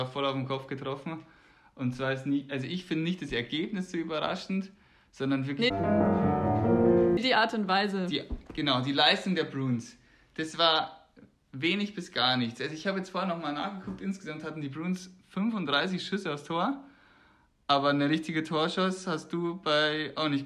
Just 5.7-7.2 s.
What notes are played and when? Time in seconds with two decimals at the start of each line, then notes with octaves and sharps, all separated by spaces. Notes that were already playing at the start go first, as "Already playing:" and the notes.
Already playing: G2
5.79 E3 G#3
6.00 F#2
6.22 D3 F#3
6.43 A2
6.63 F3 A#3
6.85 F3